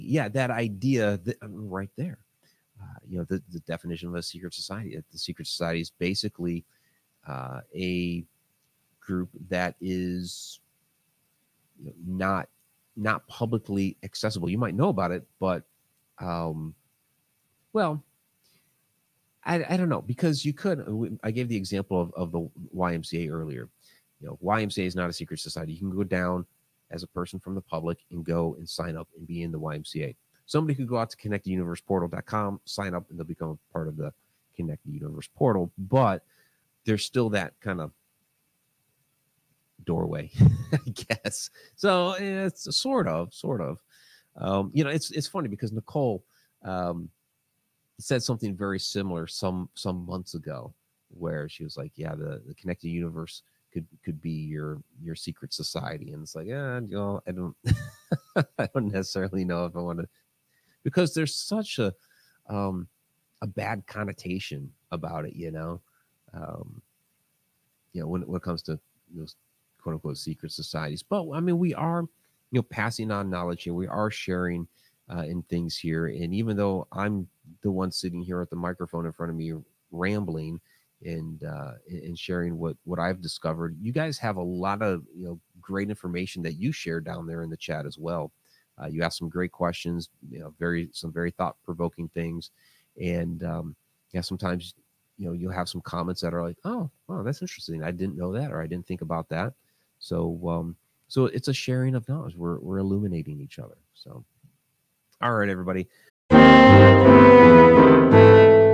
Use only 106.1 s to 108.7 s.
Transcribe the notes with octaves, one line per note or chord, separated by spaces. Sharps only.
D#2 D#3 C4
G2 D#3
D2 C3 E3 B3
E2 C#3 E3
D2 C3 D#3
G#2 E3 A3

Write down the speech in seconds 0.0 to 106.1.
Yeah, that idea that right there. Uh, you know, the, the definition of a secret society. The secret society is basically uh, a group that is you know, not not publicly accessible. You might know about it, but um, well, I, I don't know because you could. I gave the example of, of the YMCA earlier. You know, YMCA is not a secret society. You can go down as a person from the public and go and sign up and be in the YMCA. Somebody could go out to connecteduniverseportal.com, sign up, and they'll become a part of the Connected Universe portal. But there's still that kind of doorway, I guess. So it's sort of, sort of. Um, you know, it's it's funny because Nicole um, said something very similar some some months ago, where she was like, "Yeah, the the connected universe could could be your your secret society," and it's like, yeah, you know, I don't, I don't necessarily know if I want to, because there's such a um, a bad connotation about it, you know. Um, you know, when, when it comes to those quote unquote secret societies. But I mean, we are, you know, passing on knowledge here. We are sharing uh, in things here. And even though I'm the one sitting here at the microphone in front of me rambling and uh, and sharing what what I've discovered, you guys have a lot of you know great information that you share down there in the chat as well. Uh, you ask some great questions, you know, very some very thought provoking things, and um, yeah, sometimes you know you'll have some comments that are like, oh, oh, that's interesting. I didn't know that, or I didn't think about that. So um, so it's a sharing of knowledge. We're we're illuminating each other. So all right, everybody.